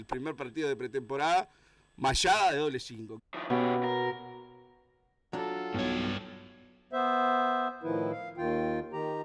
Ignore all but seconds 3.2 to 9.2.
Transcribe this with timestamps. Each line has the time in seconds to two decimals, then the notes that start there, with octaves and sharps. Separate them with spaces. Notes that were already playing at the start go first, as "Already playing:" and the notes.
3.34 D#3 F3
3.50 B2 C#4 G4
3.83 A#4
5.33 F#3 D4 F4 A4
5.74 B1 G2 C#5
6.93 B3 C5 E5
7.83 A2 D#3 F3 E4 B4
8.12 F5
8.37 D#2 D#3 F4 G5
8.93 D#3 G4 A#5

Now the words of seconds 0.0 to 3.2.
primer partido de pretemporada Mayada de doble 5.